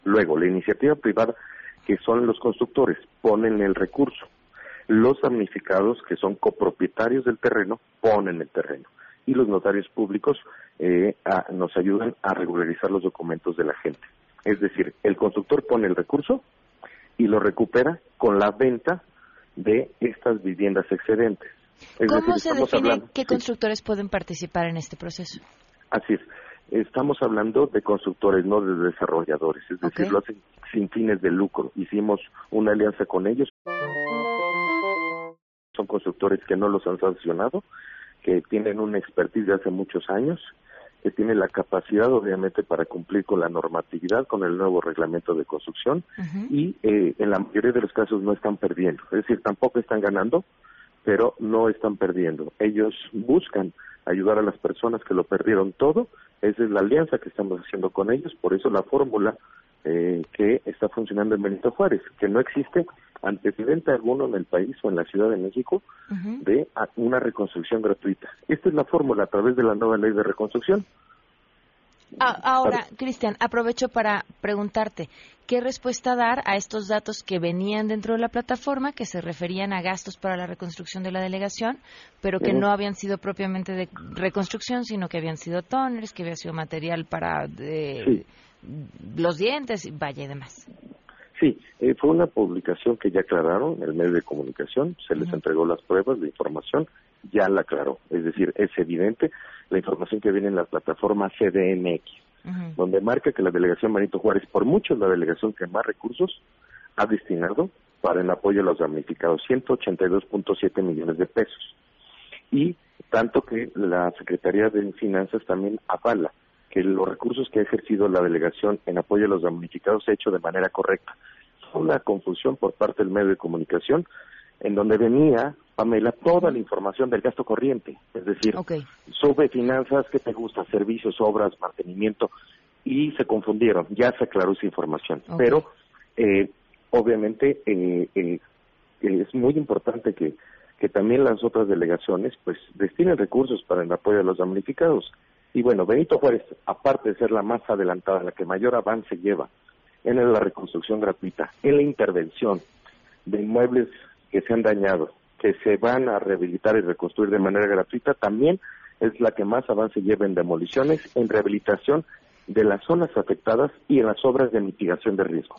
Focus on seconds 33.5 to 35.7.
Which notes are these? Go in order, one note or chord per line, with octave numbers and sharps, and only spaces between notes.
F3 D5
D3 A#5
D3
A#3 C6
A#3
F3
F3
E4
G3
E3
E3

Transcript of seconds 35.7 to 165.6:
Son constructores que no los han sancionado, que tienen una expertise de hace muchos años, que tienen la capacidad, obviamente, para cumplir con la normatividad, con el nuevo reglamento de construcción. Y eh, en la mayoría de los casos no están perdiendo. Es decir, tampoco están ganando, pero no están perdiendo. Ellos buscan ayudar a las personas que lo perdieron todo. Esa es la alianza que estamos haciendo con ellos. Por eso la fórmula eh, que está funcionando en Benito Juárez, que no existe antecedente alguno en el país o en la Ciudad de México de a- una reconstrucción gratuita. Esta es la fórmula a través de la nueva ley de reconstrucción. Ah, ahora, Cristian, aprovecho para preguntarte, ¿qué respuesta dar a estos datos que venían dentro de la plataforma, que se referían a gastos para la reconstrucción de la delegación, pero que no habían sido propiamente de reconstrucción, sino que habían sido toners, que había sido material para eh, los dientes, y vaya y demás? Sí, eh, fue una publicación que ya aclararon, el medio de comunicación, se les entregó las pruebas de información, ya la aclaró. Es decir, es evidente la información que viene en la plataforma CDMX. donde marca que la delegación Benito Juárez, por mucho es la delegación que más recursos ha destinado para el apoyo a los damnificados, 182.7 millones de pesos. Y tanto que la Secretaría de Finanzas también avala que los recursos que ha ejercido la delegación en apoyo a los damnificados se ha hecho de manera correcta. Fue una confusión por parte del medio de comunicación en donde venía, Pamela, toda la información del gasto corriente, es decir, sobre finanzas, ¿qué te gusta? Servicios, obras, mantenimiento, y se confundieron, ya se aclaró esa información. Pero, eh, obviamente, eh, eh, es muy importante que, que también las otras delegaciones, pues, destinen recursos para el apoyo a los damnificados. Y bueno, Benito Juárez, aparte de ser la más adelantada, la que mayor avance lleva en la reconstrucción gratuita, en la intervención de inmuebles que se han dañado, que se van a rehabilitar y reconstruir de manera gratuita, también es la que más avance lleva en demoliciones, en rehabilitación de las zonas afectadas y en las obras de mitigación de riesgo.